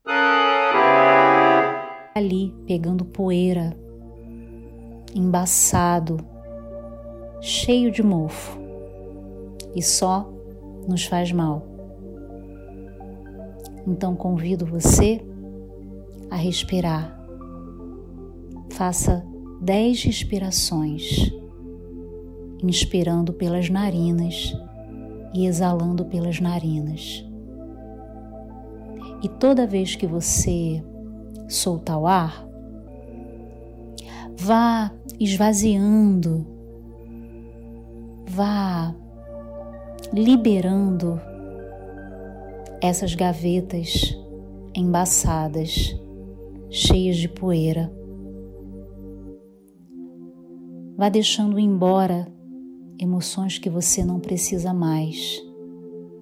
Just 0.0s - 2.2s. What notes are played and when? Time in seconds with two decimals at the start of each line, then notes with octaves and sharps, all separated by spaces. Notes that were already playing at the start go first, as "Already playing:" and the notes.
0.07 C#4 A4 A#4 F5 D#6 F#6
0.72 C#3 B3 C4 E4 G4 G#4